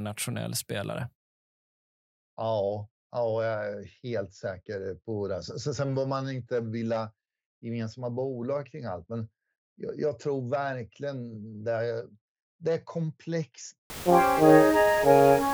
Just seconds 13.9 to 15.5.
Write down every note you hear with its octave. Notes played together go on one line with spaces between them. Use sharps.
F3 C#4 G4 C5 G5
D#3 D#4 G#4 C#5
G#4 D#5 A#5
C#3 A#4 C#5 G#5
C#4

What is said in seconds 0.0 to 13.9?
nationell spelare? Ja, ja, jag är helt säker på det. Sen bör man inte vilja gemensamma bolag kring allt, men jag, jag tror verkligen det, det är komplext